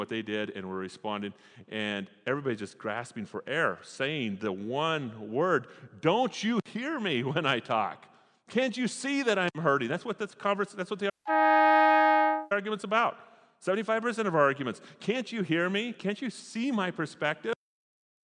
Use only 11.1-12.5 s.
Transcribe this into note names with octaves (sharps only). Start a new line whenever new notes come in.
D#4 G#5